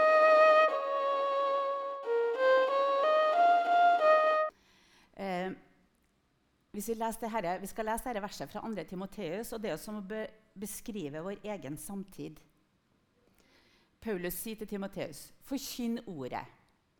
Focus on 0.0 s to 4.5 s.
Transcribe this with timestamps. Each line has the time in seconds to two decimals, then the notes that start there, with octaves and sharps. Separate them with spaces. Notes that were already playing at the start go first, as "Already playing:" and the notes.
Already playing: D#5
0.74 C#5
2.05 A#4
2.38 C5
2.71 C#5
3.04 D#5
3.36 F5
3.69 F5
4.02 D#5